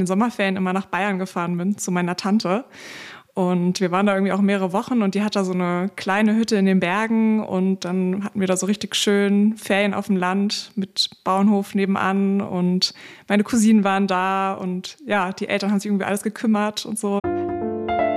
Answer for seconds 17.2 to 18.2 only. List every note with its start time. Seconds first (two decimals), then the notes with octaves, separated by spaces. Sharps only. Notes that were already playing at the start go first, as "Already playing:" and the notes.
17.24 G2 F4
17.49 F4
17.61 A3
17.88 F5
17.99 D4 E5